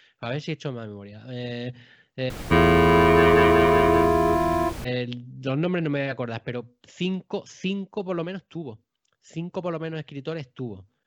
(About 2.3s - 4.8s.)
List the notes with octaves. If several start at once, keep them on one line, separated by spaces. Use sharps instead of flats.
E2 A2 E4 F4 G#4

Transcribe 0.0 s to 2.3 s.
a ver si he hecho más memoria. Eh,